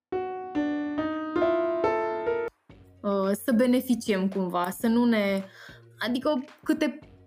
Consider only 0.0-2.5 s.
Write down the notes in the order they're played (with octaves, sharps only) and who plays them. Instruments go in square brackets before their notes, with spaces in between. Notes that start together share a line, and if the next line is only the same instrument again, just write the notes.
[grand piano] F#4
D4
D#4
F4
E4
A4
A#4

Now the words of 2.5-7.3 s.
uh, să beneficiem cumva, să nu ne... Adică câte